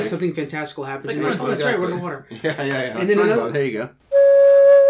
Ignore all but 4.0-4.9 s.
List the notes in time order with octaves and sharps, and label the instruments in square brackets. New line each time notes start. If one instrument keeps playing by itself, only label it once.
[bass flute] C#5